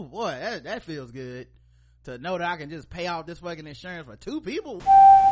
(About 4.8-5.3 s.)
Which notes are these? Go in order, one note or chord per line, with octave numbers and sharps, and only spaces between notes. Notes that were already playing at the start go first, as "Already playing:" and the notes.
G5